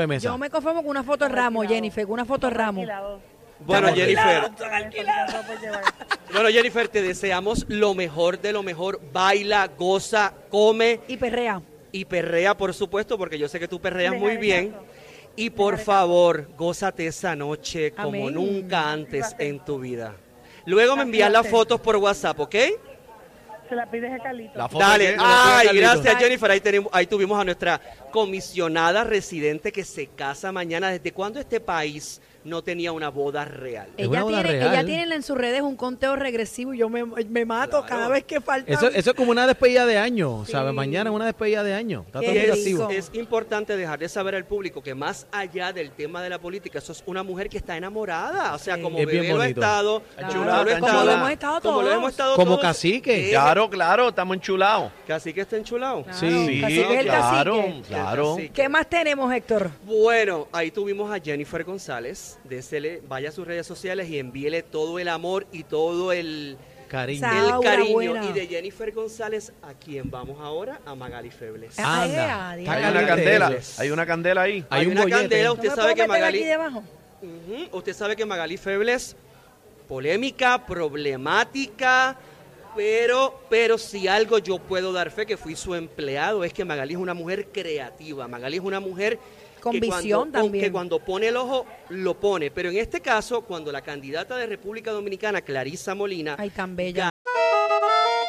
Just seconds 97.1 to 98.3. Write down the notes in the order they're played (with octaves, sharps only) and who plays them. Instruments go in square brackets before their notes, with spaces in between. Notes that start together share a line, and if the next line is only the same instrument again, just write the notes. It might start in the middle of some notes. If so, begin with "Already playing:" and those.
[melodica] B4
[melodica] A#4 [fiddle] E5
[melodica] G#4
G#4
G#4
[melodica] A4 [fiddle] F5
[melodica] A#4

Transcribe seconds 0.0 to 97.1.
de mesa. Yo me conformo con una foto de Alquilado. Jennifer, con una foto de. Alquilado. Bueno, Jennifer. Bueno, Jennifer, te deseamos lo mejor de lo mejor. Baila, goza, come Y perrea. y perrea, por supuesto, porque yo sé que tú perreas muy bien. caso. Y por favor, gózate esa noche como nunca antes en tu vida. Luego me envías las fotos por WhatsApp, ¿ok? Se la pides a Carlito. La foto de Dale. Ay, gracias. Jennifer. Ahí, tenemos, ahí tuvimos a nuestra comisionada residente que se casa mañana. ¿Desde cuándo este país no tenía una boda real? Ella boda tiene, real. ella tiene en sus redes un conteo regresivo y yo me, me mato Claro. cada vez que falta. Eso, eso es como una despedida de año, Sí. ¿sabes? Mañana es una despedida de año. Está todo es, es importante dejar de saber al público que más allá del tema de la política, eso es una mujer que está enamorada. O sea, Sí. como Es bebé lo ha estado, Claro. lo tan estado, chulada. Como lo hemos estado como lo todos. hemos estado Como todos. cacique. Claro, claro, estamos enchulados. Cacique está enchulado. Claro, Sí. cacique es el claro, cacique. claro. ¿Qué más tenemos, Héctor? Bueno, ahí tuvimos a Jennifer González. Désele, vaya a sus redes sociales y envíele todo el amor y todo el, Cariño. Esa el aura cariño. buena. Y de Jennifer González, ¿a quién vamos ahora? A Magali Febles. Ah, Anda. Hay una candela, hay una candela ahí. Hay Hay un una bollete. candela, ¿No usted sabe que Magali... aquí debajo? Usted sabe que Magali Febles, polémica, problemática, pero, pero si algo yo puedo dar fe, que fui su empleado, es que Magali es una mujer creativa. Magali es una mujer Con que visión cuando, también. que cuando pone el ojo, lo pone. Pero en este caso, cuando la candidata de República Dominicana, Clarisa Molina, Ay, tan bella.